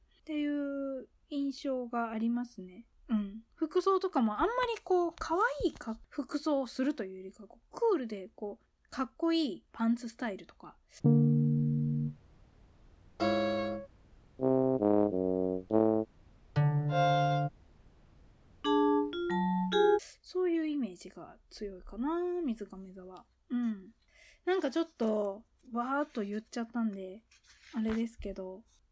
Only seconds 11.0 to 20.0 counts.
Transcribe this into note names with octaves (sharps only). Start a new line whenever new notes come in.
D3 A#3
G#2 E4 F4 C#5
C3
G#2
F#2
A2
D3
C5 F5
D4 G#4 A5
F4
F#3 A5
F4 G4 G#4 G#5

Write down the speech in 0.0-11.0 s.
っていう印象がありますね。うん。服装とかもあんまりこう、可愛いか服装をするというよりか、こうクールでこう、かっこいいパンツスタイルとか、